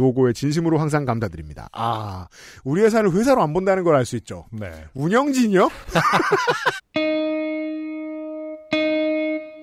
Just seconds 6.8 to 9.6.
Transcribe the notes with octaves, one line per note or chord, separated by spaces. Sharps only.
D#4
D#4